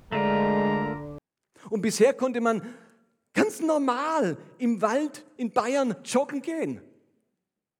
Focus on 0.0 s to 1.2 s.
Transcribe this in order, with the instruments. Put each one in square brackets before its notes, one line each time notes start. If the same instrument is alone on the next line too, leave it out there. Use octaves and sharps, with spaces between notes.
[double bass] D3 D4 [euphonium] G#3 [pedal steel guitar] A3 F4 A#4 [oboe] A#5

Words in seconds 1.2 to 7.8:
Und bisher konnte man Ganz normal im Wald in Bayern joggen gehen.